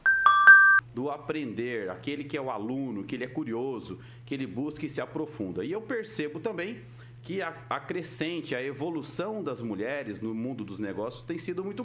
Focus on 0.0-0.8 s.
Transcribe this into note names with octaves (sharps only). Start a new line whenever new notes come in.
G6
D6
G6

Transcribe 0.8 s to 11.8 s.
do aprender, aquele que é o aluno, que ele é curioso, que ele busca e se aprofunda. E eu percebo também que a, a crescente, a evolução das mulheres no mundo dos negócios tem sido muito